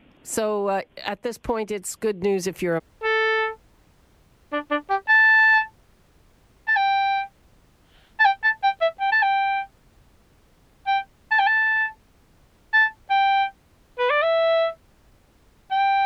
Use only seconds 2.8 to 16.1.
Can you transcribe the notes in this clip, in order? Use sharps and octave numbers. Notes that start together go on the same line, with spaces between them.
A4
D4
D4
G4
A5
A5
G5
A5
G5
A5
G5
E5
G5
A5
G5
G5
A5
G5
A5
A5
G5
B4
D5
E5
G5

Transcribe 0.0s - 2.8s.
So uh, at this point, it's good news if you're a